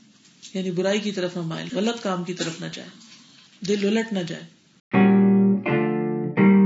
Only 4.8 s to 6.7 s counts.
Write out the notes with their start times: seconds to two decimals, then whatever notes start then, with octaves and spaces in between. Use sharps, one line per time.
4.94 A#2 G3 A#3 C#4 F#4
5.66 D3 F3 A3 D4 F4
6.37 G#2 D#3 G3 A#3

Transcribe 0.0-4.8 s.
یعنی برائی کی طرف نہ مائل، غلط کام کی طرف نہ جائے۔ دل الٹ نہ جائے۔